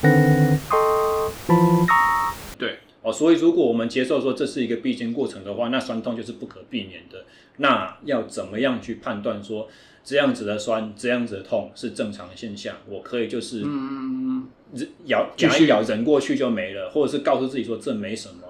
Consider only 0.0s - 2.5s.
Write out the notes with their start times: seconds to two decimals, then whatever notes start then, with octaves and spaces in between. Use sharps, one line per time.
0.03 D3 D#3 C4 B4 F#5 A#6
0.71 A4 D#5 G5 C6 C#6 D#6
1.49 E3 F3 F4 A5 B5
1.88 A#5 C#6 D#6 E6 A#6